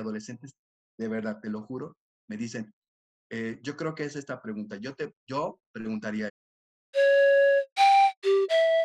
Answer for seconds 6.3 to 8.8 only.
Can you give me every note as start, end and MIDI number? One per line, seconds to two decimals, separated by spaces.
6.95 7.59 73
7.78 8.06 79
8.24 8.44 67
8.49 8.81 76